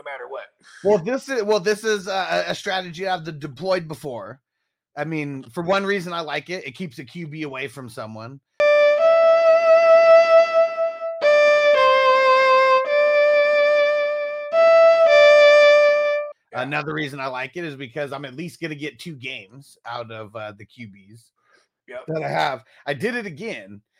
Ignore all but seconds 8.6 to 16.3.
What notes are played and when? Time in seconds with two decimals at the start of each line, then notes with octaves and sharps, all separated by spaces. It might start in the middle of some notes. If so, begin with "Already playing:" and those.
Already playing: D5
9.02 E5
11.22 D5
11.78 C5
12.88 D5
14.54 E5
15.09 D5